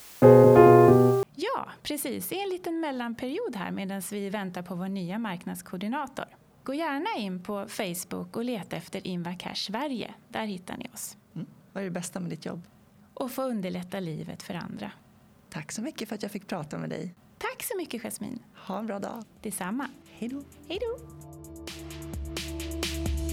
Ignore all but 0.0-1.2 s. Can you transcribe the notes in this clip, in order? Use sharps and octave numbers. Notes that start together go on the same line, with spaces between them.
B2 G#4 C5
B2
F4 G#4
B2
B2 G4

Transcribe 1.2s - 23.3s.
Ja, precis. I en liten mellanperiod här medan vi väntar på vår nya marknadskoordinator. Gå gärna in på Facebook och leta efter Invacash Sverige. Där hittar ni oss. Vad är det bästa med ditt jobb? Att få underlätta livet för andra. Tack så mycket för att jag fick prata med dig. Tack så mycket Jasmine. Ha en bra dag. Detsamma. Hej då. Hej då.